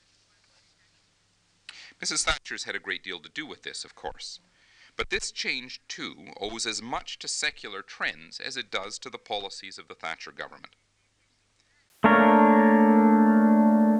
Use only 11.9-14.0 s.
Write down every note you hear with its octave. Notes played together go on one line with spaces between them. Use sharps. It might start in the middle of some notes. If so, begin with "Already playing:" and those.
A3 A#3 D4 A#4 C#5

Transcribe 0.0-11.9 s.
Mrs. Thatcher's had a great deal to do with this, of course. But this change, too, owes as much to secular trends as it does to the policies of the Thatcher government.